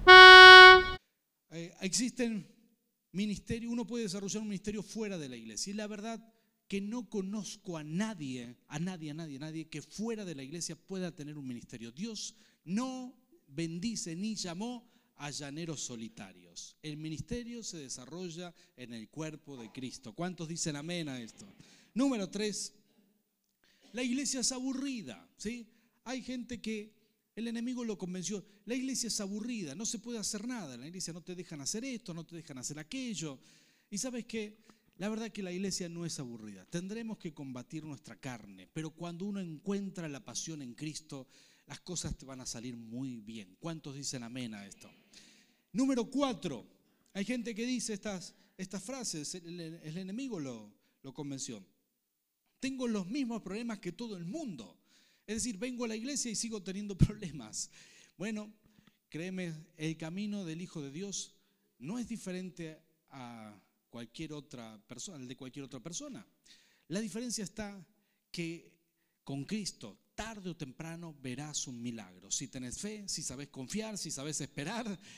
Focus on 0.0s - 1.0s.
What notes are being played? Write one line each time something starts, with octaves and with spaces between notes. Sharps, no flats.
F#4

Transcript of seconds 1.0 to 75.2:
eh, existen ministerios, uno puede desarrollar un ministerio fuera de la iglesia. Y la verdad que no conozco a nadie, a nadie, a nadie, a nadie que fuera de la iglesia pueda tener un ministerio. Dios no bendice ni llamó a llaneros solitarios. El ministerio se desarrolla en el cuerpo de Cristo. ¿Cuántos dicen amén a esto? Número tres, la iglesia es aburrida. ¿sí? Hay gente que el enemigo lo convenció. La iglesia es aburrida, no se puede hacer nada. En la iglesia no te dejan hacer esto, no te dejan hacer aquello. Y sabes que la verdad que la iglesia no es aburrida. Tendremos que combatir nuestra carne, pero cuando uno encuentra la pasión en Cristo, las cosas te van a salir muy bien. ¿Cuántos dicen amén a esto? Número cuatro, hay gente que dice estas, estas frases, el, enemigo lo, convenció. Tengo los mismos problemas que todo el mundo. Es decir, vengo a la iglesia y sigo teniendo problemas. Bueno, créeme, el camino del Hijo de Dios no es diferente a cualquier otra persona, al de cualquier otra persona. La diferencia está que con Cristo tarde o temprano verás un milagro. Si tenés fe, si sabes confiar, si sabes esperar,